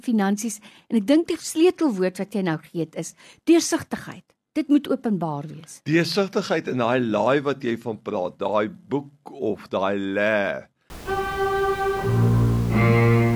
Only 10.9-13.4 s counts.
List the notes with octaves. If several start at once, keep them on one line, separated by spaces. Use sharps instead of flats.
G4
A#1
A#2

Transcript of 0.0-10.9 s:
finansies en ek dink die sleutelwoord wat jy nou gee is deursigtigheid. Dit moet openbaar wees. Deursigtigheid in daai laai wat jy van praat, daai boek of daai lê.